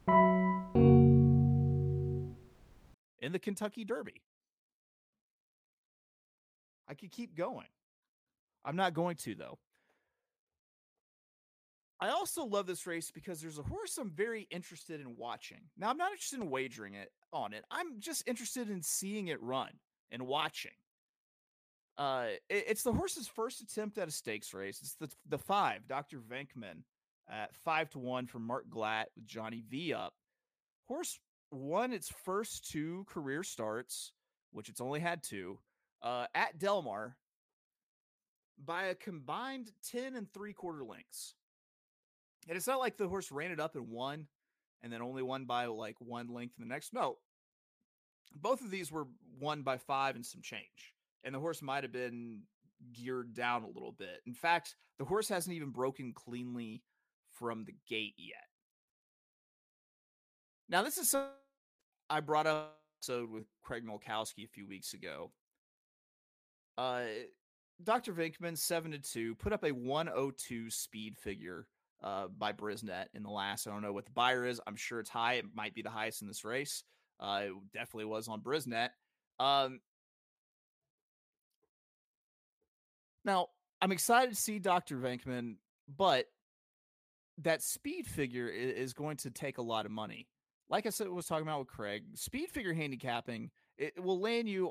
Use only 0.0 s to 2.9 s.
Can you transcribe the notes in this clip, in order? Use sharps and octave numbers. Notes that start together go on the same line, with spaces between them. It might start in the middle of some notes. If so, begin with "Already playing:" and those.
F#3 E5 B5
F2 C#3 A#3 F#4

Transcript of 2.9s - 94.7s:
in the Kentucky Derby. I could keep going. I'm not going to, though. I also love this race because there's a horse I'm very interested in watching. Now, I'm not interested in wagering it on it. I'm just interested in seeing it run and watching. Uh, it, it's the horse's first attempt at a stakes race. It's the the five, Dr. Venkman, at five to one from Mark Glatt with Johnny V up. Horse won its first two career starts, which it's only had two, uh, at Del Mar by a combined 10 and three quarter lengths. And it's not like the horse ran it up and won and then only won by like one length in the next. No, both of these were won by five and some change. And the horse might have been geared down a little bit. In fact, the horse hasn't even broken cleanly from the gate yet. Now, this is something I brought up episode with Craig Milkowski a few weeks ago. Uh, Dr. Venkman, 7 to 2, put up a 102 speed figure uh, by Brisnet in the last. I don't know what the Beyer is. I'm sure it's high. It might be the highest in this race. Uh, it definitely was on Brisnet. Um, now, I'm excited to see Dr. Venkman, but that speed figure is, going to take a lot of money. Like I said, was talking about with Craig, speed figure handicapping it will land you